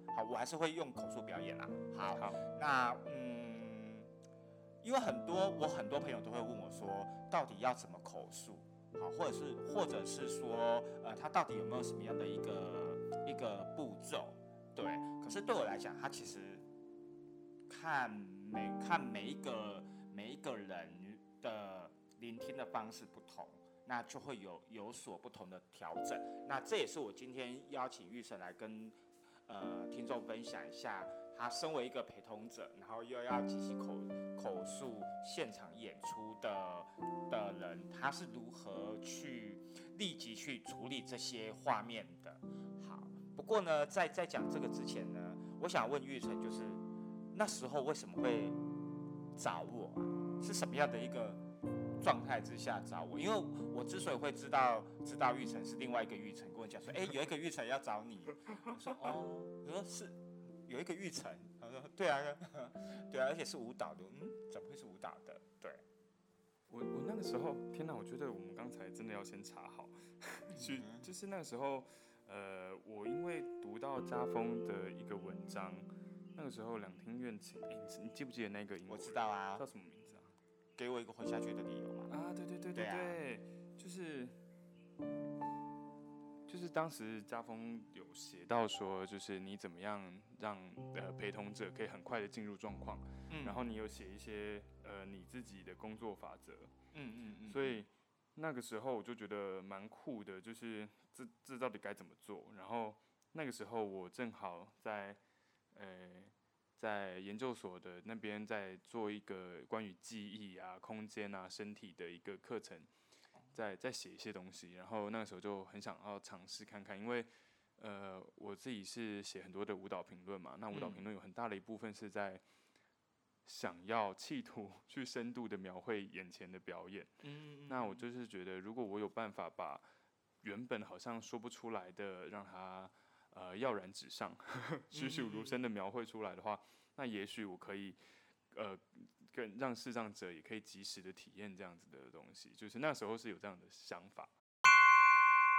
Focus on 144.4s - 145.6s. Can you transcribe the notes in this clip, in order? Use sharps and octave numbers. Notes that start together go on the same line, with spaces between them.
C6 C#6 F#6 C7 D7 E7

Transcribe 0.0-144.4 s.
好，我还是会用口述表演啦。好，好，那嗯，因为很多我很多朋友都会问我说，到底要怎么口述？好，或者是或者是说，呃，他到底有没有什么样的一个一个步骤？对，可是对我来讲，他其实看。每看每一个每一个人的聆听的方式不同，那就会有有所不同的调整。那这也是我今天邀请玉神来跟呃听众分享一下，他身为一个陪同者，然后又要进行口口述现场演出的的人，他是如何去立即去处理这些画面的。好，不过呢，在在讲这个之前呢，我想问玉成就是。那时候为什么会找我啊？是什么样的一个状态之下找我？因为我之所以会知道知道玉成是另外一个玉成，跟我讲说，哎， 有一个玉成要找你。我说哦，我说是有一个玉成。他说对啊，对啊，而且是舞蹈的。嗯，怎么会是舞蹈的？对，我我那个时候，天哪，我觉得我们刚才真的要先查好，去就是那个时候，呃，我因为读到家风的一个文章。那个时候两厅院情，哎，你你记不记得那个？我知道啊，叫什么名字啊？给我一个活下去的理由嘛。啊，对对对对对，就是，就是当时家风有写到说，就是你怎么样让呃陪同者可以很快的进入状况，嗯，然后你有写一些呃你自己的工作法则，嗯嗯嗯，所以那个时候我就觉得蛮酷的，就是这这到底该怎么做？然后那个时候我正好在。呃，在研究所的那边在做一个关于记忆啊、空间啊、身体的一个课程，在在写一些东西，然后那个时候就很想要尝试看看，因为呃我自己是写很多的舞蹈评论嘛，那舞蹈评论有很大的一部分是在想要企图去深度的描绘眼前的表演，嗯，那我就是觉得如果我有办法把原本好像说不出来的让它。呃，耀然纸上，栩栩如生的描绘出来的话，那也许我可以，呃，跟让视障者也可以及时的体验这样子的东西，就是那时候是有这样的想法。